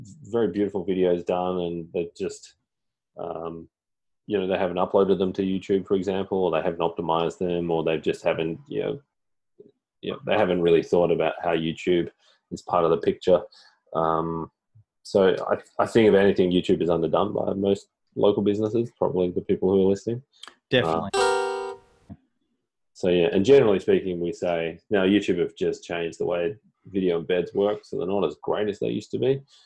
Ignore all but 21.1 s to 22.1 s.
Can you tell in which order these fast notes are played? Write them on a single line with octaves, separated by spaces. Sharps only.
G4 B3 A#4